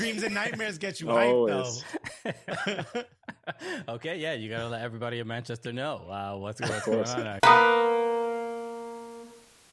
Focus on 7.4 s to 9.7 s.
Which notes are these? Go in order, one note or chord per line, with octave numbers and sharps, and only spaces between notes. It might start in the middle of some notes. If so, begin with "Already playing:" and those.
A#3 B3 B4